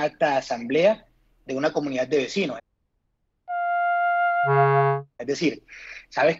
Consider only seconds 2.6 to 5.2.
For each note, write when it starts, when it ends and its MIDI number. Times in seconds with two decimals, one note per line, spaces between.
3.50 4.83 77
4.46 4.96 49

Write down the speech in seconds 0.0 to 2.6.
acta de asamblea de una comunidad de vecinos.